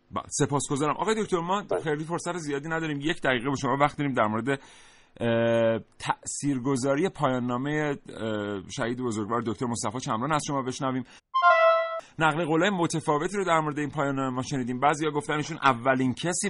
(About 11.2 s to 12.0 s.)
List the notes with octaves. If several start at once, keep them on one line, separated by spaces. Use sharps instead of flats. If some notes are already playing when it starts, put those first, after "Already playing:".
C6
F5
E5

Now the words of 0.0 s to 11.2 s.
بله سپاسگزارم آقای دکتر ما بله. خیلی فرصت زیادی نداریم یک دقیقه به شما وقت داریم در مورد تاثیرگذاری پایان نامه شهید بزرگوار دکتر مصطفی چمران از شما بشنویم.